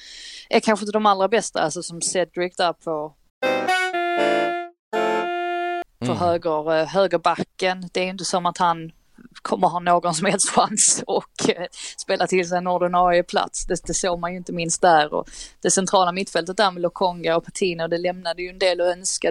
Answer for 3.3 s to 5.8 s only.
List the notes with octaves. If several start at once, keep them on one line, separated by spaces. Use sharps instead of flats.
B2 G3 C4 D#4 C5
F#4
F4
E3 A3 D4
F3 A3 C#4 E4 F4